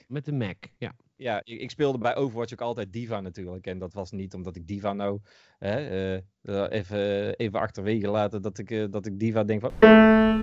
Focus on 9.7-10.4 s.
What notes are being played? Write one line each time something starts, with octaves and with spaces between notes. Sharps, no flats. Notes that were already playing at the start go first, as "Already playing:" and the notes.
A3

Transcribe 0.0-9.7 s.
met de Mac. Ja. Ja, ik, ik speelde bij Overwatch ook altijd Diva natuurlijk. En dat was niet omdat ik Diva nou hè, eh, eh, even, even achterwege laten dat ik, eh, dat ik Diva denk van,